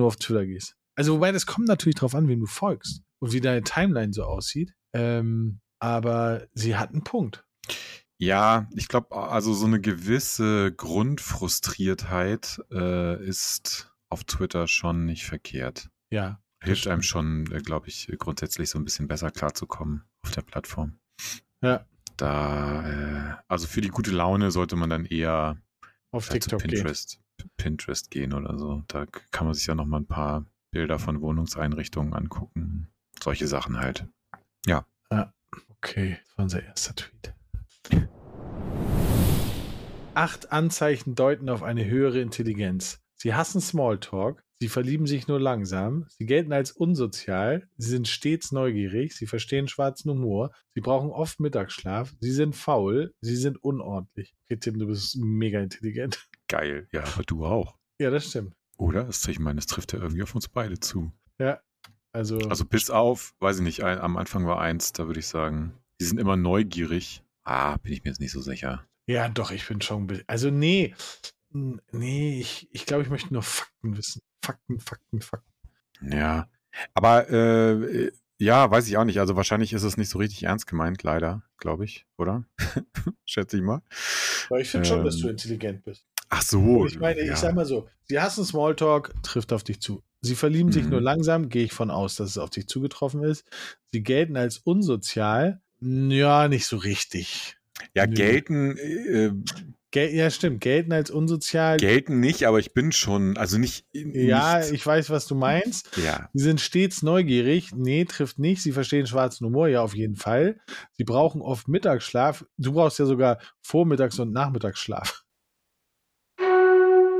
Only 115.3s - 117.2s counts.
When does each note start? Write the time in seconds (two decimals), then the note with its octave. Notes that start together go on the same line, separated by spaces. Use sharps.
116.40 F#4